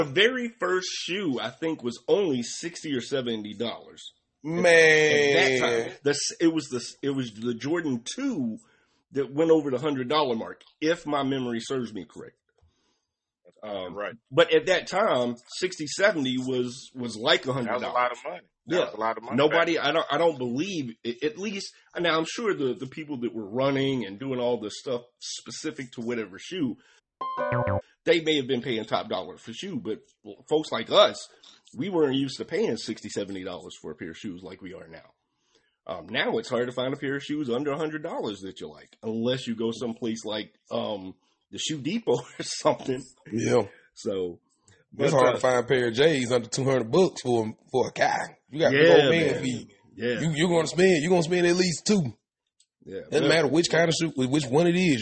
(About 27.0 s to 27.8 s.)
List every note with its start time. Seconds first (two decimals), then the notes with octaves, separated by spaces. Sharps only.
27.21 C6
27.37 B3 C5 D5
27.52 B2
27.67 G2